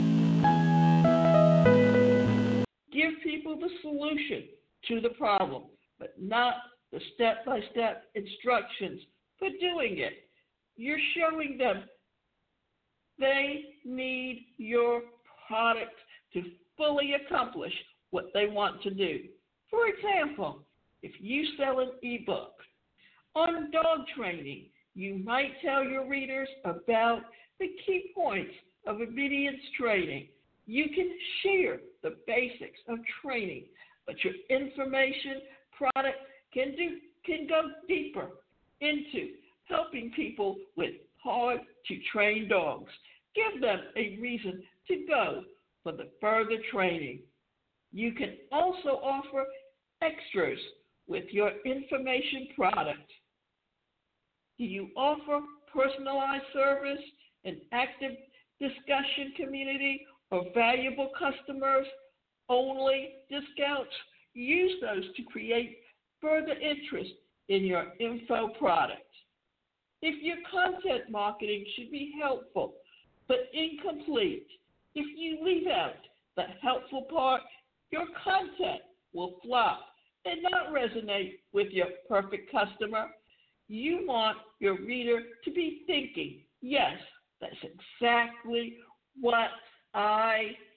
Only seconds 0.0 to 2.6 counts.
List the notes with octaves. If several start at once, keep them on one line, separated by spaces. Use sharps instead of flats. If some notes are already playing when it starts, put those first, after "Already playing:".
Already playing: E3 A3 C#4
E3 B3 G#5
E3 B3 E5
E5
D#5
A2 G#3 B3 B4
B4
A2 G#3 B3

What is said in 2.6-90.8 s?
give people the solution to the problem, but not the step by step instructions for doing it. You're showing them they need your product to fully accomplish what they want to do. For example, if you sell an ebook on dog training, you might tell your readers about the key points of obedience training. You can share the basics of training, but your information product can do can go deeper into helping people with hard to train dogs. Give them a reason to go for the further training. You can also offer extras with your information product. Do you offer personalized service, an active discussion community, or valuable customers only discounts? Use those to create further interest in your info product. If your content marketing should be helpful but incomplete, if you leave out the helpful part, your content will flop and not resonate with your perfect customer. You want your reader to be thinking, yes, that's exactly what I